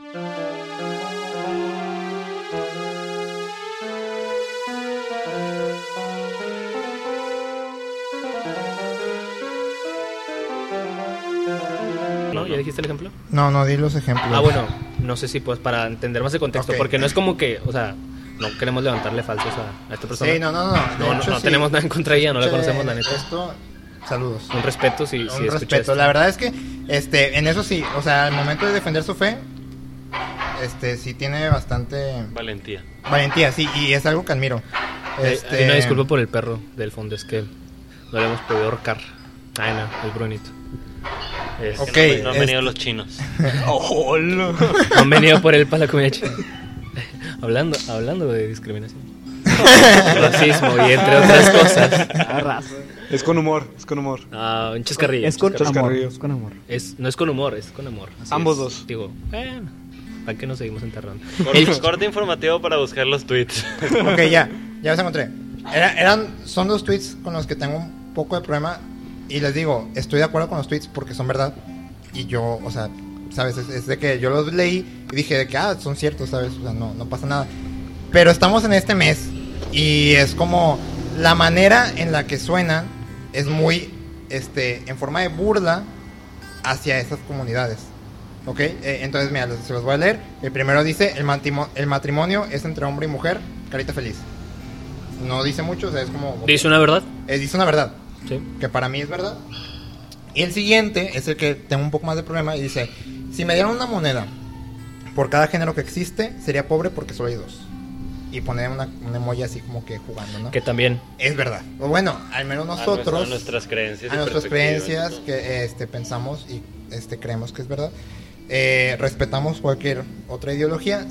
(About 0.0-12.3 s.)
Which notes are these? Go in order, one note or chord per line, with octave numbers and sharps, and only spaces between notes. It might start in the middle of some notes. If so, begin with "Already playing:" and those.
Already playing: D4
F3
E3 G#4
F3
F#3
F#3 F4
F3
F#3
F#3 G4
G#4
E3
F3
A4
A3 B4
B3 A#4
A#3 B4
E3
F3
B4
F#3 A#4
G#3 A4
C4
B3 B4
C4
B4
C#4 A#4
C4
A#3
E3
F#3
G3
G#3 B4
C#4 B4
E4 A4
D#4 G4
C4
G3 F4
F#3
G3
F3
E3 E4
E3
A3
E3
F3 B3